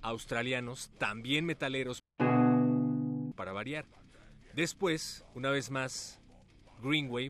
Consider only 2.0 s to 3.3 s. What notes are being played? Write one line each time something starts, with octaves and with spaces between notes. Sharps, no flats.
B2 D3 B3 F#4 G#4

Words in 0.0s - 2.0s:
australianos, también metaleros